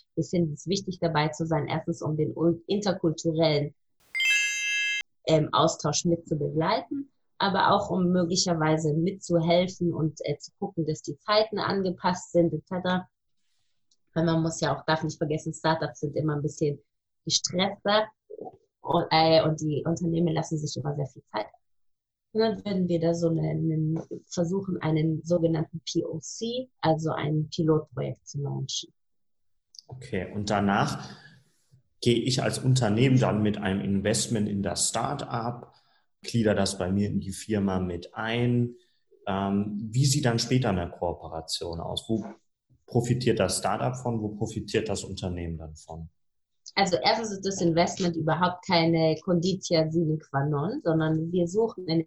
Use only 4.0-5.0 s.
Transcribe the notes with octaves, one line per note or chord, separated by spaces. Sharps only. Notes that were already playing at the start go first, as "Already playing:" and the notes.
C7
G7
E7
G#6
F7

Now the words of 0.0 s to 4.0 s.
Wir finden es wichtig, dabei zu sein. Erstens, um den interkulturellen